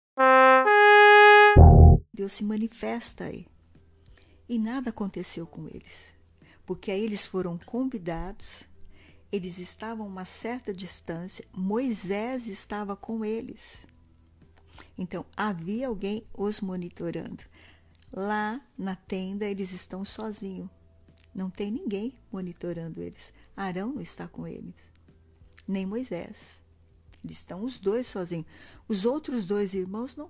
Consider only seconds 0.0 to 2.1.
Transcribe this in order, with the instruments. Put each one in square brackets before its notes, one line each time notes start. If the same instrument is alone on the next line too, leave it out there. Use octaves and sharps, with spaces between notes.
[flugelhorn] C4
G#4
[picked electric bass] E1 D#2